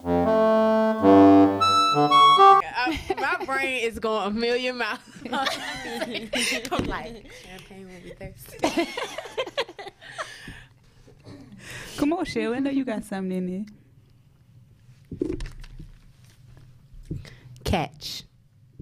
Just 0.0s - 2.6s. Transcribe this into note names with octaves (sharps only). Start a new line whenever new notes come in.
F2
A3
G2
E6
D3
C#6
G4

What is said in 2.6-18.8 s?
I, my brain is going a million miles. I'm like champagne will be thirsty. Come on, Shell. I know you got something in there. Catch.